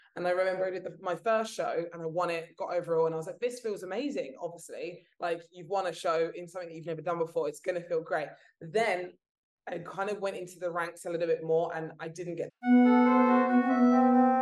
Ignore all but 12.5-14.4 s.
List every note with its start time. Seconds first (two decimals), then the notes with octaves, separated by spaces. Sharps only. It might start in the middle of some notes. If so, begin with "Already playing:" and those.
12.63 B3 F#5
12.85 A4
13.05 C5
13.27 F#4
13.48 B3 F#4
13.60 C4
13.69 B3 E5
13.91 C4
14.12 C4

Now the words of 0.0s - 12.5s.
And I remember I did the, my first show and I won it, got overall. And I was like, this feels amazing, obviously. Like you've won a show in something that you've never done before. It's to feel great. Then I kind of went into the ranks a little bit more and I didn't get